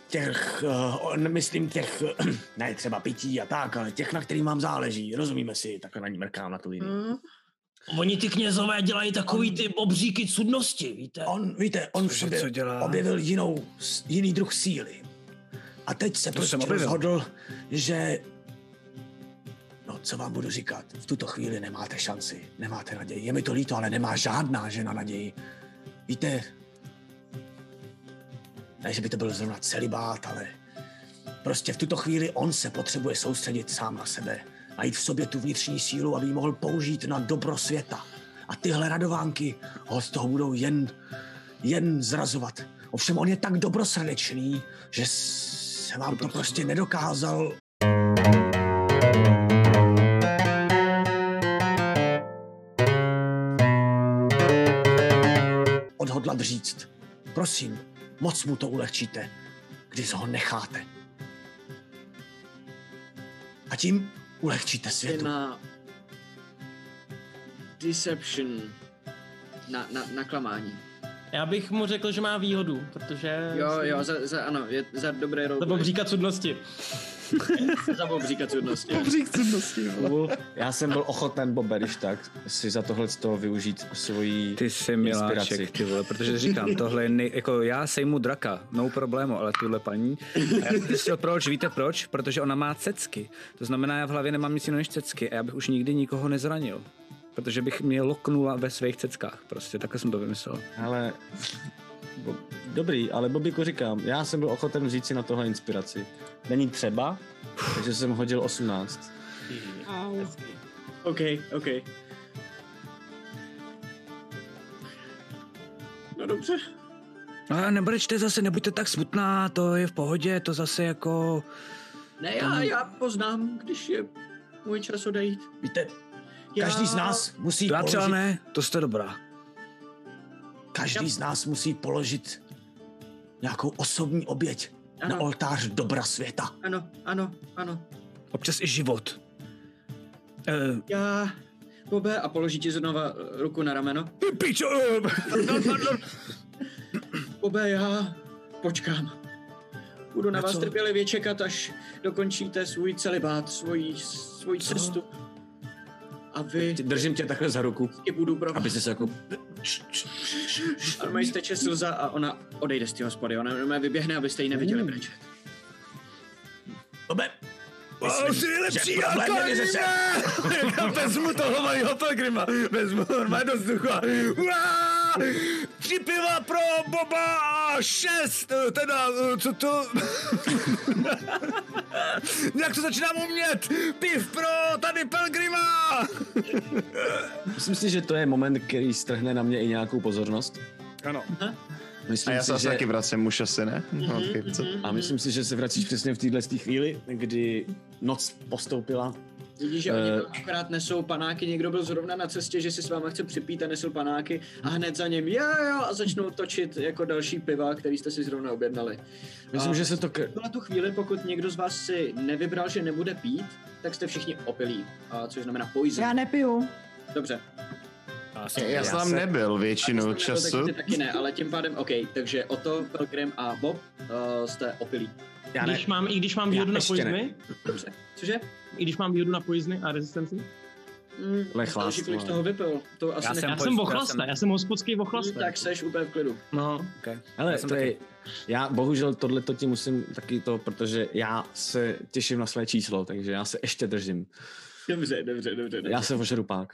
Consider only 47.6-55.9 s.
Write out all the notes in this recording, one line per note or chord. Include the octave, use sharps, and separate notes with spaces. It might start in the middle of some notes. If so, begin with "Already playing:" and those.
G#2
F#2
G#2
F#2
F#2
C#3
B2
A2
G#2
A2
F#2
G#2
A2
F3
F#3
F3
F#3
F#3
F3
F#3
F3
D3
B2
C#3
B2
C#3
F3
D3
C#3
C#3
D3
C#3
D3
C#3
C#3